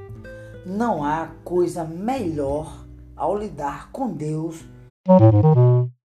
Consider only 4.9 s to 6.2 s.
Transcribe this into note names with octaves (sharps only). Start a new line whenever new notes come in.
F#3
A2
G#2
D#3
B2